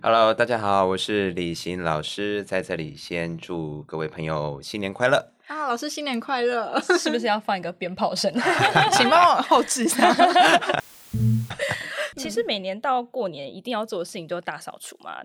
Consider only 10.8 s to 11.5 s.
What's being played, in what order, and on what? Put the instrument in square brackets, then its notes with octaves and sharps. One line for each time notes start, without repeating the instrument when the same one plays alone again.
[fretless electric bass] A#2 A3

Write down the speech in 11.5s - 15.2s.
其实每年到过年一定要做的事情就是大扫除嘛。